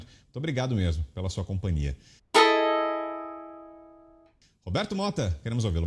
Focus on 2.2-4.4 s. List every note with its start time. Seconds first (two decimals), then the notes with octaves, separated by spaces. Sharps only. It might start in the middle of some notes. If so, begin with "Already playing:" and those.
2.34 E4 G#4 A4 D#5